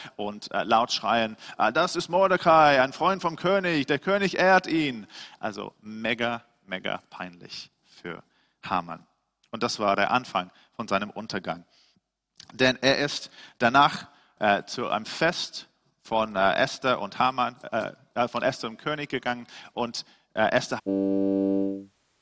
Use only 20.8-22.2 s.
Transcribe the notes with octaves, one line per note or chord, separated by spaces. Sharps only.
G2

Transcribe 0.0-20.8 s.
und äh, laut schreien, ah, das ist Mordecai, ein Freund vom König, der König ehrt ihn. Also mega, mega peinlich für Haman. Und das war der Anfang von seinem Untergang. Denn er ist danach äh, zu einem Fest von äh, Esther und Haman, äh, äh von Esther und König gegangen und äh, Esther